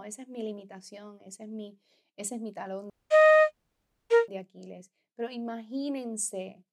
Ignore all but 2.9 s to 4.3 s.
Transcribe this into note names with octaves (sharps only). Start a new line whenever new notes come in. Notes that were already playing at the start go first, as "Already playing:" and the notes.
D#5
A#4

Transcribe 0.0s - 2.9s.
esa es mi limitación, ese es mi, ese es mi talón